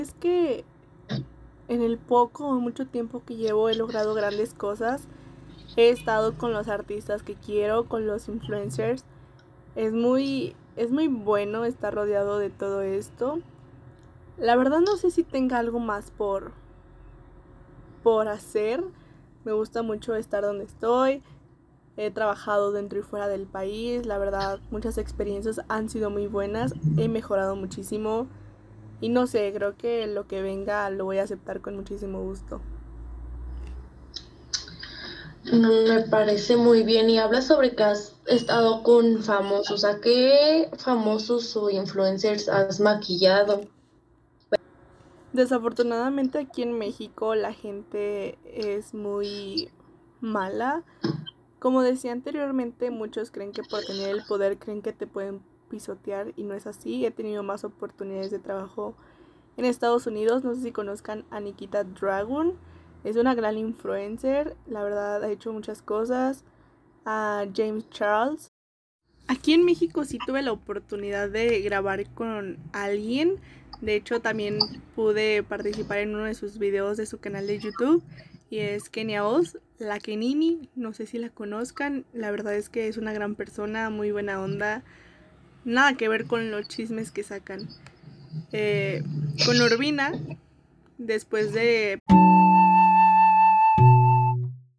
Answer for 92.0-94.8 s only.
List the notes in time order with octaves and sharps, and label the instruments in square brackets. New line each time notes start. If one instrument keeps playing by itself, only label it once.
[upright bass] F#3 D#4 [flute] A5
[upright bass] B2